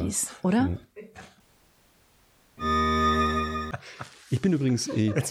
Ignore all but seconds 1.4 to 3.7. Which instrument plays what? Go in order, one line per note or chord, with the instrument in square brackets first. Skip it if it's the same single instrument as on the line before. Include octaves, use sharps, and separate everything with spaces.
[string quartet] D#2 D#6 A6 A#6